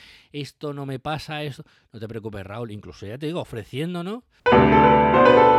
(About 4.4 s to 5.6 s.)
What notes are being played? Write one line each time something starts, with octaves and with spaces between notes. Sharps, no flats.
B4
D2 C3 G3 D4 A4
A4
B4
B2 B3 D4 C5
B4
A4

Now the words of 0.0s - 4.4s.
esto no me pasa esto, no te preocupes Raúl, incluso ya te digo, ofreciéndonos,